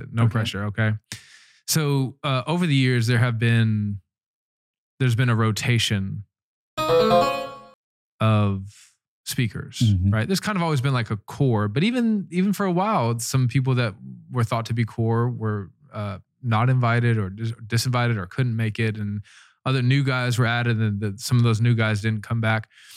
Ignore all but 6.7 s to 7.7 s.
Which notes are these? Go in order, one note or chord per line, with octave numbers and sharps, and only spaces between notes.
D#4
E3
A3
F3
C#4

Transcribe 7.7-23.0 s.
of speakers, Mhm. right? There's kind of always been like a core, but even even for a while, some people that were thought to be core were uh, not invited or dis- disinvited or couldn't make it, and other new guys were added, and the, some of those new guys didn't come back.